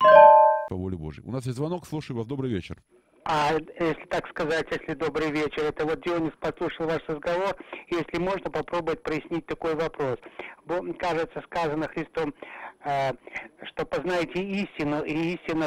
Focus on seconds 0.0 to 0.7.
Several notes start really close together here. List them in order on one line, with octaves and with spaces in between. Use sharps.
C6 D#5 G6 D5 A5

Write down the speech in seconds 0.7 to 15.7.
по воле Божьей. У нас есть звонок, слушаю вас, добрый вечер. А если так сказать, если добрый вечер, это вот Дионис послушал ваш разговор, если можно попробовать прояснить такой вопрос. Кажется, сказано Христом, э, что познаете истину, и истина